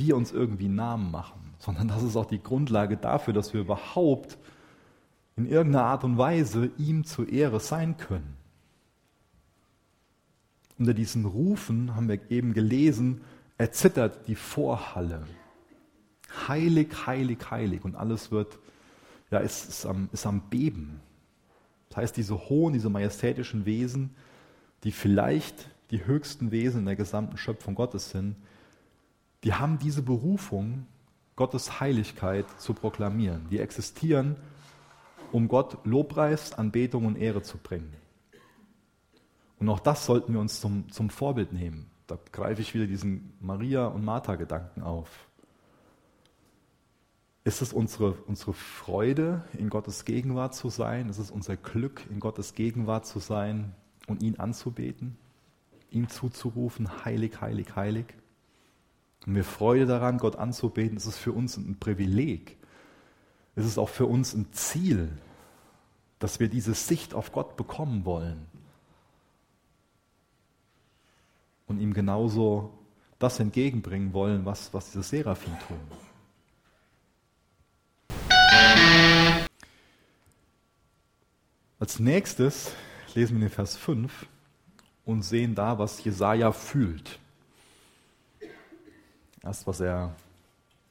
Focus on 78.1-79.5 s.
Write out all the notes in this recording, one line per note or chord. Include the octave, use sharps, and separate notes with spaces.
F#5
A3 G5
E3